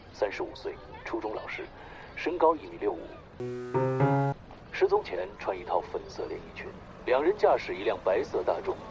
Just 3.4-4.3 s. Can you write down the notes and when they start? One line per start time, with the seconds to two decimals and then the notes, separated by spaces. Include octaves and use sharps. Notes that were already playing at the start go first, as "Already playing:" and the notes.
Already playing: B2
3.74 C3
4.00 C#3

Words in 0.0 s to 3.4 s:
三十五岁，初中老师，身高一米六五，